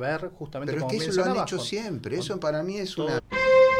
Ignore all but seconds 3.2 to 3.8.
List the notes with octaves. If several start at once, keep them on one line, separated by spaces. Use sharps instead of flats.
C5